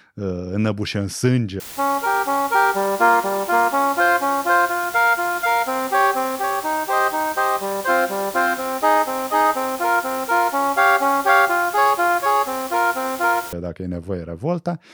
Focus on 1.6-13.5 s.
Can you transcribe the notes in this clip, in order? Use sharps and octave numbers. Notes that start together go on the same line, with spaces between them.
C#4
G4 A#4
C#4
G4 A#4
G3
A#3 F4
G3
A#3 F4
C#4
F4 C5
C#4
F4 C5
F4
A#4 F5
F4
A#4 F5
C4
G4 C#5
C4
G4 C#5
D#4
G4 C5 D#5
D#4
G4 C5 D#5
G3
C4 F4 C5
G3
C4 F4 C5
C4
D#4 G#4 D#5
C4
D#4 G#4 D#5
C4
F4 A#4
C4
F4 A#4
C#4
G4 C#5 F5
C#4
G4 C#5 F5
F4
G#4 C#5
F4
G#4 C#5
C4
F4 A#4
C4
F4 A#4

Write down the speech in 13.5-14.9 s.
dacă e nevoie, revolta.